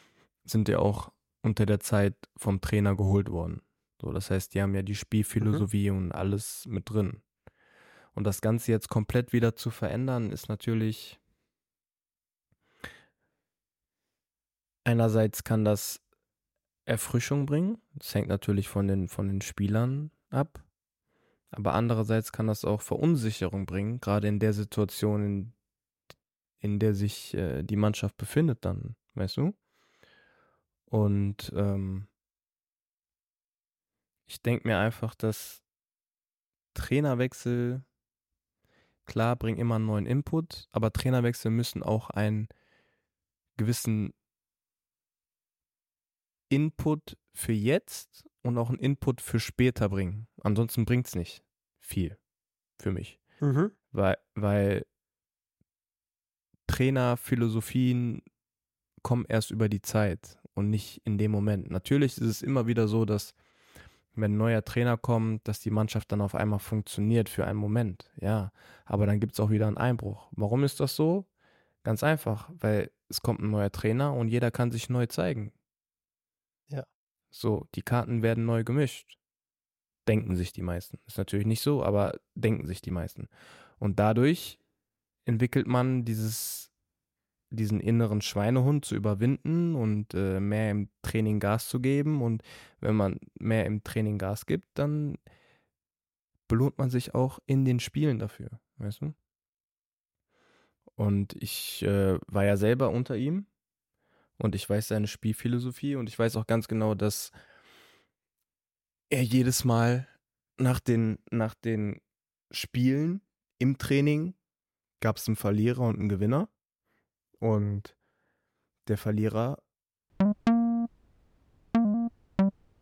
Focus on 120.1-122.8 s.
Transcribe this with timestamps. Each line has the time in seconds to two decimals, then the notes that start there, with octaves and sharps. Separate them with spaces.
120.20 G3
120.25 G#3
120.47 A#3
121.75 A#3
121.85 G#3
121.94 A#3
122.39 G3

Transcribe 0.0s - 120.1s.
sind ja auch unter der Zeit vom Trainer geholt worden. So, das heißt, die haben ja die Spielphilosophie und alles mit drin. Und das Ganze jetzt komplett wieder zu verändern, ist natürlich einerseits kann das Erfrischung bringen. Das hängt natürlich von den, von den Spielern ab. Aber andererseits kann das auch Verunsicherung bringen, gerade in der Situation, in, in der sich äh, die Mannschaft befindet dann, weißt du? Und ähm, ich denke mir einfach, dass Trainerwechsel, klar, bringen immer einen neuen Input, aber Trainerwechsel müssen auch einen gewissen Input für jetzt und auch einen Input für später bringen. Ansonsten bringt's nicht viel für mich. Mhm. Weil, weil Trainerphilosophien kommen erst über die Zeit und nicht in dem Moment. Natürlich ist es immer wieder so, dass wenn ein neuer Trainer kommt, dass die Mannschaft dann auf einmal funktioniert für einen Moment. Ja, aber dann gibt's auch wieder einen Einbruch. Warum ist das so? Ganz einfach, weil es kommt ein neuer Trainer und jeder kann sich neu zeigen. Ja. So, die Karten werden neu gemischt. Denken sich die meisten. Ist natürlich nicht so, aber denken sich die meisten. Und dadurch entwickelt man dieses, diesen inneren Schweinehund zu überwinden und äh, mehr im Training Gas zu geben. Und wenn man mehr im Training Gas gibt, dann belohnt man sich auch in den Spielen dafür, weißt du? Und ich äh, war ja selber unter ihm und ich weiß seine Spielphilosophie und ich weiß auch ganz genau, dass er jedes Mal nach den, nach den Spielen im Training gab es einen Verlierer und einen Gewinner. Und der Verlierer